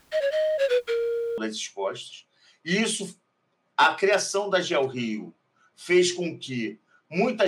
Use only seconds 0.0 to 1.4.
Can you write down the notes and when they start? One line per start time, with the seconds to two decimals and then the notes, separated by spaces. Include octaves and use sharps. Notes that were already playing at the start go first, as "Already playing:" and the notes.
0.12 D#5
0.21 C#5
0.32 D#5
0.59 C#5
0.69 B4
0.88 A#4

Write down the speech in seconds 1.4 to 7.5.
das encostas. E isso, a criação da Gel Rio fez com que muita